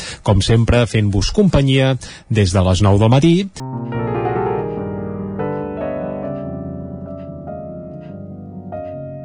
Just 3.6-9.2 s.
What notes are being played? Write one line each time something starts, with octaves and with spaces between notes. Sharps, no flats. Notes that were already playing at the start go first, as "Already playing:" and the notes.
Already playing: C3
A#2
A#1 A#4
A4
G#4
A#1 F4 G4
F#4 G#4
G3 G4 A4
G#4 A#4
D#3
G2
A#3
G3
D3 A4 B4
D2
E5
B3 C#5 D#5
G3
C#3 D5 E5
F2
F2
F#3
C#3 D5 E5
D#2
G#3 D#5 F5
F3
D3
G2
B3
F#3
F#2 D#5 F5
F#1